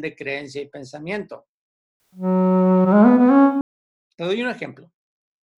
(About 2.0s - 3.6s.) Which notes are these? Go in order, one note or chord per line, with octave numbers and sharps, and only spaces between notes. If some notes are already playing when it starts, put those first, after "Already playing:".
F#3
F#3
G#3
B3
B3
C#4